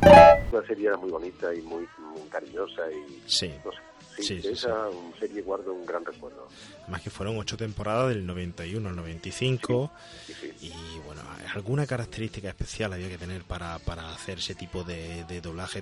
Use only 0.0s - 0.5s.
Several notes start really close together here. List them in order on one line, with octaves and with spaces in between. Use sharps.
G5 D5 A#5 G#5 E5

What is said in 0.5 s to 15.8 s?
la serie era muy bonita y muy, muy cariñosa y Sí. no sé, sí, Sí, de esa serie guardo un gran recuerdo. Más que fueron ocho temporadas del 91 al 95. Sí, sí. Y bueno, ¿alguna característica especial había que tener para, para hacer ese tipo de, de doblaje